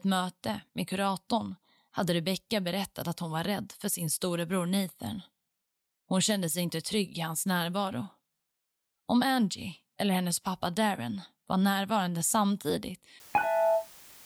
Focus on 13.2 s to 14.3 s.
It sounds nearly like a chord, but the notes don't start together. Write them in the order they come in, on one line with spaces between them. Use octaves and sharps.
G#5 F#6 A5 E5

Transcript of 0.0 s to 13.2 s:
möte med kuratorn, hade Rebecca berättat att hon var rädd för sin storebror Nathan. Hon kände sig inte trygg i hans närvaro. Om Angie, eller hennes pappa Darren, var närvarande samtidigt